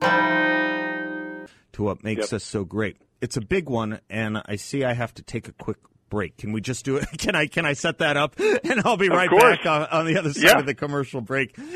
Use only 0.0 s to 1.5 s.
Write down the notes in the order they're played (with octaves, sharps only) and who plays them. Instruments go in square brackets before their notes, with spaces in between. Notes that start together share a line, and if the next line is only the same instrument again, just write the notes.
[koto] F3 G3 E4 [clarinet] D#4